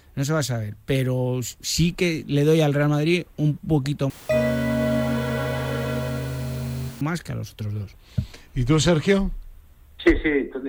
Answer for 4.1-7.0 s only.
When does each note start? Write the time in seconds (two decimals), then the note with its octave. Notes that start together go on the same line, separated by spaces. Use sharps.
4.29 D#2 C3 A#3 C#4 B4 D#5 B6